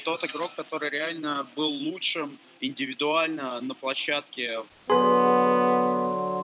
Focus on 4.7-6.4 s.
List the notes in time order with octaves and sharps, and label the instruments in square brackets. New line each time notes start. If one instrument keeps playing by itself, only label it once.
[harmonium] D3 F#3 [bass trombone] B3 [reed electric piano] G#4 B4 [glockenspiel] C6